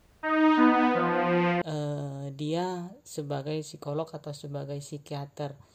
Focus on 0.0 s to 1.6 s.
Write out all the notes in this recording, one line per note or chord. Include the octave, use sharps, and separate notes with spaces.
D#4
B3
F3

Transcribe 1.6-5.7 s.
uh, dia sebagai psikolog atau sebagai psikiater.